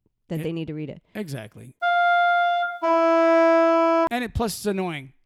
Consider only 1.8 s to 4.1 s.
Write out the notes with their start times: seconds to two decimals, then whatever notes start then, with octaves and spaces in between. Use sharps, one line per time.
1.82 F5
2.82 E4